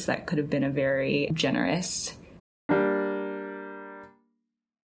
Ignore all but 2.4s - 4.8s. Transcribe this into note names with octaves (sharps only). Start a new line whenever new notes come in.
G3 A#3 D4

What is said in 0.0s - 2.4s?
That could have been a very generous